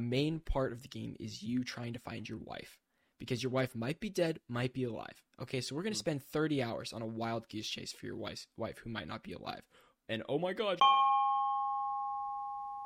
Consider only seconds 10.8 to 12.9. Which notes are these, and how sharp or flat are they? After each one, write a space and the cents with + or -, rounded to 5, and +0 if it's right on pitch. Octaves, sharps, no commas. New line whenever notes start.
G#5 -30 C#6 -40